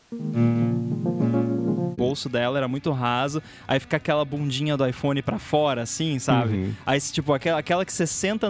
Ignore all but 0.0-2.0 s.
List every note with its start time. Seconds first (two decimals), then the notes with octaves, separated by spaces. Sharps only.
0.12 A#3
0.19 D#3 G#3
0.34 A#2
0.62 C#3 F3
0.91 D#3 G#3
1.06 F3 A#3
1.20 A#2 G#3 C#4
1.34 C#4 F4
1.58 F3 A#3
1.68 D#3 G#3
1.77 C#3 F3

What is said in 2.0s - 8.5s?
bolso dela era muito raso, aí fica aquela bundinha do iPhone pra fora, assim, sabe? Aí, tipo, aquela, aquela que você senta